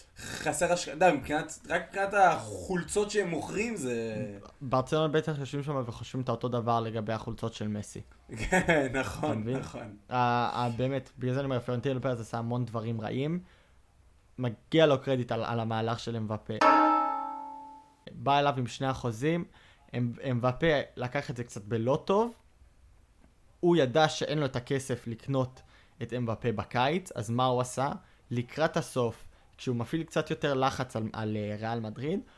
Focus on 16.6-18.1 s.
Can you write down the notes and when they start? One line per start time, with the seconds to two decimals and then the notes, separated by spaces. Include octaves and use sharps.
16.61 C#4 D#4 A4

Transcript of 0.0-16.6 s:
חסר יודע, מבחינת, רק מבחינת החולצות שהם מוכרים זה... ברצלונה בטח יושבים שם וחושבים את אותו דבר לגבי החולצות של מסי. כן, נכון? נכון. באמת, בגלל זה אני אומר, פלורנטינו פרס עשה המון דברים רעים. מגיע לו קרדיט על, על המהלך של אמבפה.